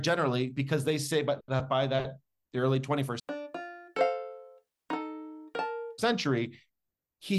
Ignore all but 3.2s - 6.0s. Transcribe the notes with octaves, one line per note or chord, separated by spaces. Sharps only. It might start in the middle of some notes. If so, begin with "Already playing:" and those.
D4
F4
A4 C5 F5
D#4 A4
A#4 A5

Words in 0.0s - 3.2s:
generally, because they say but that by that the early 21st